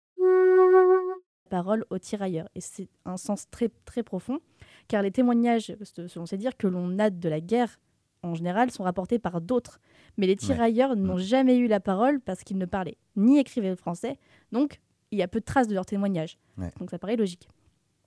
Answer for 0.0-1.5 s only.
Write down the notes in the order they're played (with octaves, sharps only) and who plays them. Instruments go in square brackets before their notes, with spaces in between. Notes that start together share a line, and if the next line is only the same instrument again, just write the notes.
[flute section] F#4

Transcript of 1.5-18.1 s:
parole aux tirailleurs. Et c'est un sens très, très profond, car les témoignages, selon ses dires, que l'on a de la guerre en général sont rapportés par d'autres. Mais les tirailleurs n'ont jamais eu la parole parce qu'ils ne parlaient ni écrivaient le français, donc il y a peu de traces de leurs témoignages. Ouais. Donc ça paraît logique.